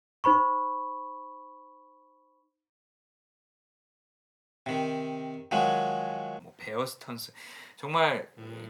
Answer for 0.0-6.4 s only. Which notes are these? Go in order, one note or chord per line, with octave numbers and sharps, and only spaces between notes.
D#4 C5 B5 C#6
C3 D#3
D#3 F3 F#3 G#3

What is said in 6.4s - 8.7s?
뭐 베어 스턴스 정말 음.